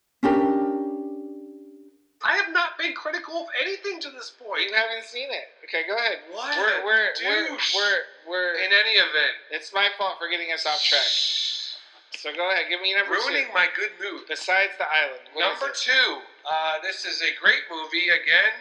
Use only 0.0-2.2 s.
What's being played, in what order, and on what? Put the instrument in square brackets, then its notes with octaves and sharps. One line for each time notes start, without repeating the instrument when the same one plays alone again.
[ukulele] C#4 D4 G4 A#4